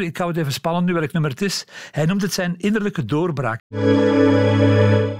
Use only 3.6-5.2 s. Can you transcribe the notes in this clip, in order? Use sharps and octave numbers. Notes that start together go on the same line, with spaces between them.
G#2 C#4 A4 B4 D5 G#6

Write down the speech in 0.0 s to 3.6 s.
ik hou het even spannend nu welk nummer het is. Hij noemde het zijn innerlijke doorbraak.